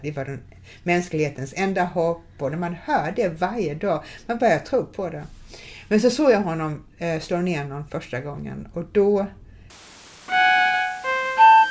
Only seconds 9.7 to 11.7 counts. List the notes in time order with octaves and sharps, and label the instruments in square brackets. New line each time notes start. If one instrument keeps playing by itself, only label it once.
[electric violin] F#5 G#5
C5
[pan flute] A5 [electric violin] G6